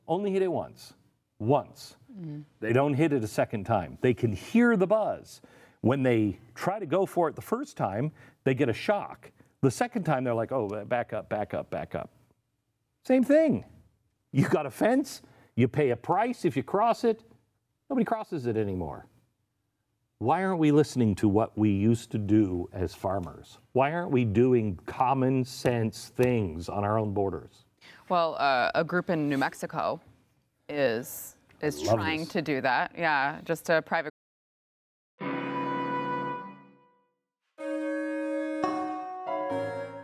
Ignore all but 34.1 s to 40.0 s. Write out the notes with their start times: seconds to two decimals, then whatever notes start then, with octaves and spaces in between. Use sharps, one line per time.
35.21 C#3 F3 G3 B4
37.59 D#4 C#5
37.80 C#5
38.64 F#4
39.26 C#5 E5 F5 B5
39.50 A1 C4 C#4 A#4 A#5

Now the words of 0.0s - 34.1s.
only hit it once. Once. Mm-hmm. They don't hit it a second time. They can hear the buzz. When they try to go for it the first time, they get a shock. The second time, they're like, oh, back up, back up, back up. Same thing. You got a fence, you pay a price if you cross it, nobody crosses it anymore. Why aren't we listening to what we used to do as farmers? Why aren't we doing common sense things on our own borders? Well, uh, a group in New Mexico is is Love trying this. to do that. Yeah, just a private